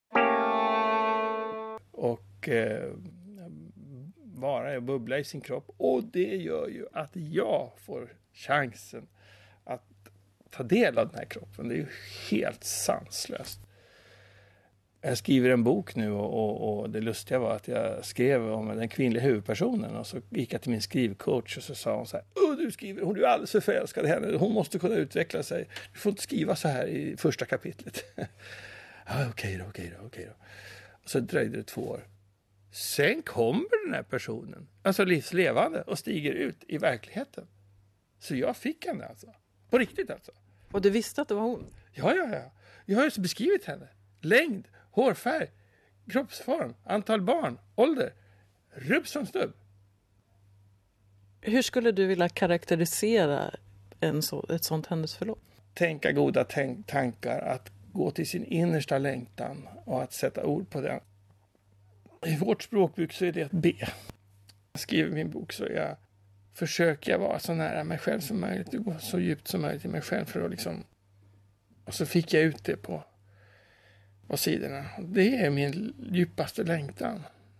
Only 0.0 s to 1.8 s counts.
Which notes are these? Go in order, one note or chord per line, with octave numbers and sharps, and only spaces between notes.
A3 A#3 C#4 G4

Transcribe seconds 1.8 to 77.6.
Och eh, vara och bubbla i sin kropp. Och det gör ju att jag får chansen att ta del av den här kroppen. Det är ju helt sanslöst jag skriver en bok nu och, och, och, det lustiga var att jag skrev om den kvinnliga huvudpersonen och så gick jag till min skrivcoach och så sa hon så här. du skriver, hon är alldeles för förälskad i henne. Hon måste kunna utveckla sig. Du får inte skriva så här i första kapitlet. ja, okej då, okej då, okej då. Och så dröjde det två år. Sen kommer den här personen, alltså livslevande och stiger ut i verkligheten. Så jag fick henne alltså. På riktigt alltså. Och du visste att det var hon? Ja, ja, ja. Jag har ju beskrivit henne. Längd, hårfärg, kroppsform, antal barn, ålder. Rubb som stubb. Hur skulle du vilja karaktärisera en så, ett sånt händelseförlopp? Tänka goda tänk tankar, att gå till sin innersta längtan och att sätta ord på den. I vårt språkbruk så är det att be. Jag skriver min bok så jag försöker jag vara så nära mig själv som möjligt, gå så djupt som möjligt i mig själv för att liksom... Och så fick jag ut det på på sidorna. Det är min djupaste längtan.